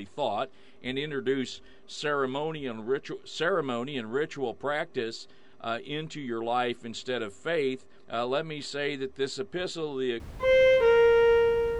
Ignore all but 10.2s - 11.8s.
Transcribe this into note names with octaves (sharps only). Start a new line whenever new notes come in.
C5
A#4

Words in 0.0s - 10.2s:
thought and introduce ceremony and ritual, ceremony and ritual practice uh, into your life instead of faith, uh, let me say that this epistle, the